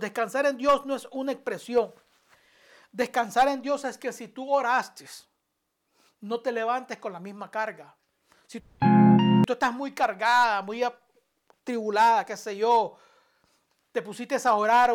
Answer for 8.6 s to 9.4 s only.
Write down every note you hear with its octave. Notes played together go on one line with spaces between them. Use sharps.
C3 F3 G#3 G#5
A#5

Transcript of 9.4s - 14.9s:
tú estás muy cargada, muy atribulada, qué sé yo, te pusiste a orar